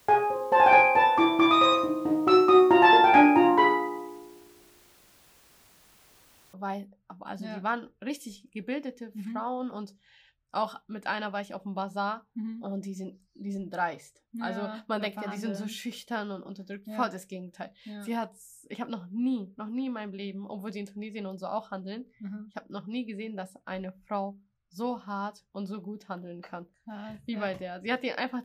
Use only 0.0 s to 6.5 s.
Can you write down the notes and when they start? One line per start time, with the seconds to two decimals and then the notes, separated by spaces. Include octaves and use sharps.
0.08 G#4 G#5
0.30 C5
0.52 C5 A5
0.60 G#5
0.66 G5
0.73 C5 G#5
0.95 B4 A5
1.18 E4 D6
1.39 E4 D6
1.51 D#6
1.61 C5 D#6
1.72 D#6
1.83 D#4
2.05 D#4
2.27 F#4 E6
2.48 F#4 D#6
2.71 F4 A#5
2.82 A5
2.93 A#4 A5
3.04 G5
3.14 D4 G#5
3.36 F4 A#5
3.58 G#4 B5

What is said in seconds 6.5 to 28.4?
Weil, also Ja. die waren richtig gebildete Mhm. Frauen. Und auch mit einer war ich auf dem Bazar. Mhm. Und die sind, die sind dreist. Ja, also man denkt ja, die sind so schüchtern und unterdrückt. Ja. Voll das Gegenteil. Ja. Sie hat, ich habe noch nie, noch nie in meinem Leben, obwohl sie in Tunesien und so auch handeln, Mhm. ich habe noch nie gesehen, dass eine Frau so hart und so gut handeln kann. Krass, Wie bei der. Sie hat ihr einfach